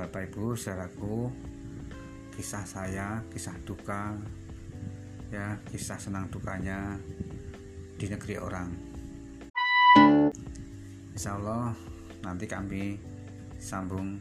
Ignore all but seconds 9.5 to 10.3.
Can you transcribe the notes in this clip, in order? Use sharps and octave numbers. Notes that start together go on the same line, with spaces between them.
B5
D2 D4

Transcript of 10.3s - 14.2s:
Insya Allah nanti kami sambung